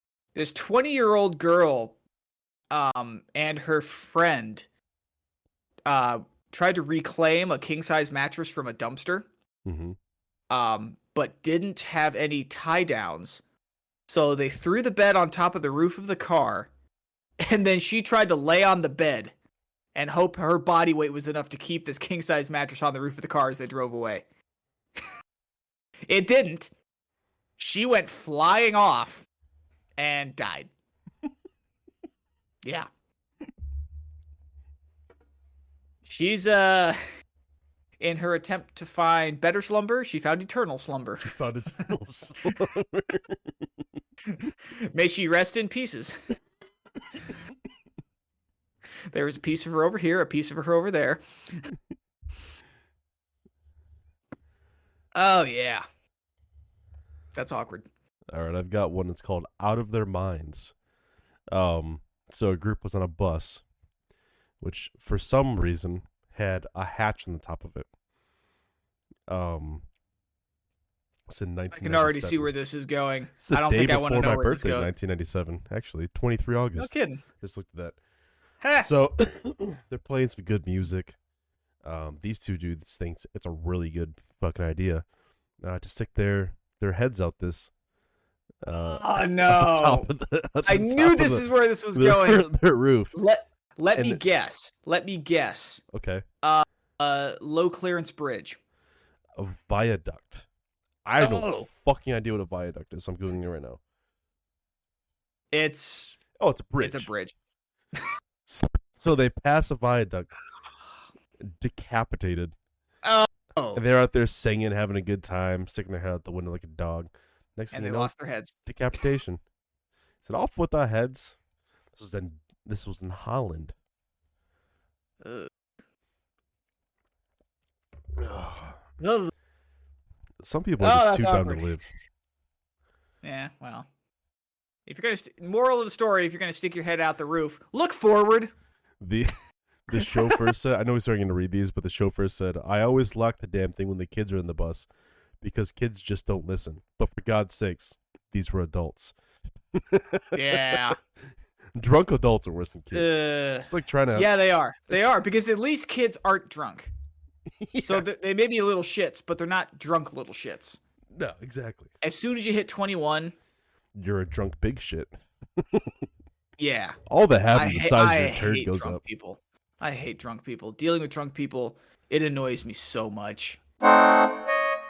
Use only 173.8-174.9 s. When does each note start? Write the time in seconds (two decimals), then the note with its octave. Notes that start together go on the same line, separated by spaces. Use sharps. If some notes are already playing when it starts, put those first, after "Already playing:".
173.83 A3 C4 D#4 C5 C#5 F#5
174.47 C#5 D#5